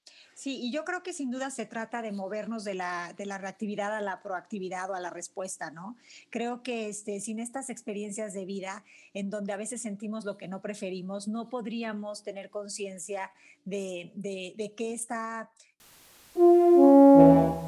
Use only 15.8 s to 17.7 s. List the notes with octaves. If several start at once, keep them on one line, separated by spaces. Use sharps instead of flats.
F4
C#4
D#2 E3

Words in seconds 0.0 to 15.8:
Sí, y yo creo que sin duda se trata de movernos de la, de la reactividad a la proactividad o a la respuesta, ¿no? Creo que este, sin estas experiencias de vida en donde a veces sentimos lo que no preferimos, no podríamos tener conciencia de, de, de qué está